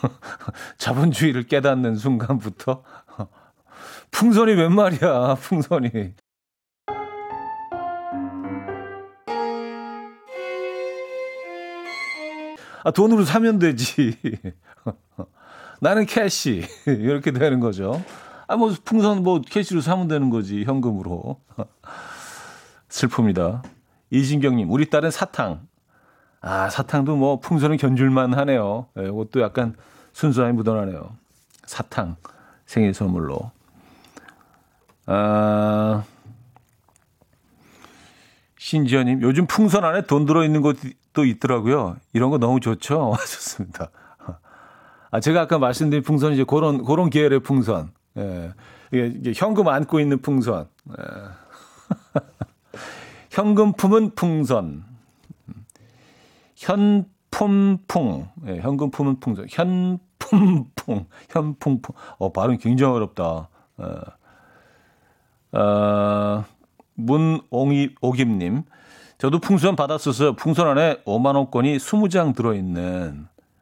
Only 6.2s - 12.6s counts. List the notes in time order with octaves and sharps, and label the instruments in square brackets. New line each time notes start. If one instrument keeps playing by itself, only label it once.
[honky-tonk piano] G#4
A5
F4
F#2
G2
G4
[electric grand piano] A#3 A#4 [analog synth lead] G#4 [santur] G#5
[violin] F#4 C5
C5
C5
F4
C#6 C7
D#4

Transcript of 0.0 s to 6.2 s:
자본주의를 깨닫는 순간부터 풍선이 웬 말이야, 풍선이.